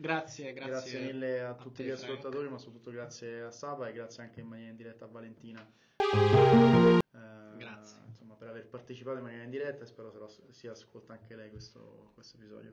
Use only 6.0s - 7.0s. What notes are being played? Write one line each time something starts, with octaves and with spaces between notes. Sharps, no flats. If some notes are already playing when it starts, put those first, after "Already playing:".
Already playing: G4 G#4
G#2
C3 A#4
A#3
F3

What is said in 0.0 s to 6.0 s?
Grazie grazie, grazie mille a, a tutti te, gli ascoltatori Frank. ma soprattutto grazie a Saba e grazie anche in maniera indiretta a Valentina